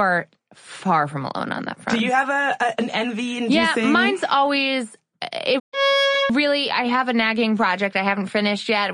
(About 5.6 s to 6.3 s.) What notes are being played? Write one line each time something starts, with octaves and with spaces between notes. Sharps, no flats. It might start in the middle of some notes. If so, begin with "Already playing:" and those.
C#5